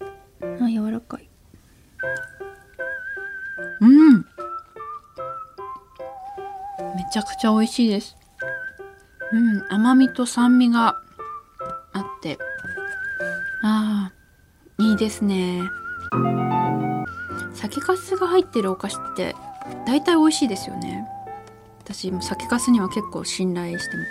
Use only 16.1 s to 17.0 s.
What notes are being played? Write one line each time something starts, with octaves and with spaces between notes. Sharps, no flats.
C3 F3 A3 D#6
F5
F#5
A5
C3 D#3 A3 F#5
F#5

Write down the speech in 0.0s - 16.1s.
あ柔らかい。うん。めちゃくちゃ美味しいです。うん甘みと酸味があって。ああいいですね。